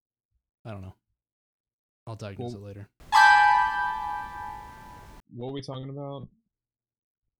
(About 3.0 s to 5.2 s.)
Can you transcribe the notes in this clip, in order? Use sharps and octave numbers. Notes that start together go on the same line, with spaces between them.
G#5 A5 B5 D6 G6